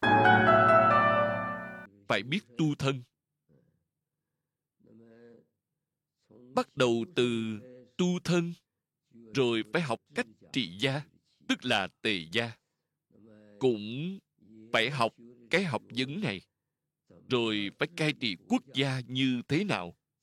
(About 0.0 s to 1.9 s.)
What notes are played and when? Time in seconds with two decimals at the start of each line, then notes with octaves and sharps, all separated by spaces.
0.02 B1 A2 F#3 G#5 G#6
0.24 F#5 F#6
0.47 E5 E6
0.68 E5 E6
0.90 D5 D6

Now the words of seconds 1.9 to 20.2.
phải biết tu thân. Bắt đầu từ tu thân, rồi phải học cách trị gia, tức là tề gia. Cũng phải học cái học vấn này rồi phải cai trị quốc gia như thế nào?